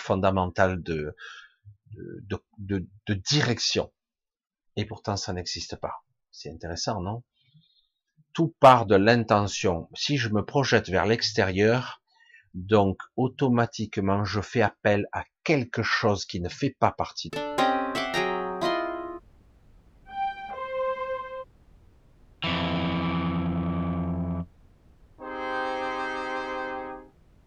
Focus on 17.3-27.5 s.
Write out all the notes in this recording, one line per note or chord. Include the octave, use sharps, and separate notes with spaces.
D4 A4
C4 C#4 G4 D#5
E5 F#5 C6 D6
F#3 G#4 G5 A#5
E4 F4 D#5 C6
G5
C5
F2 E3
C4 D#4 G4 G#4 C5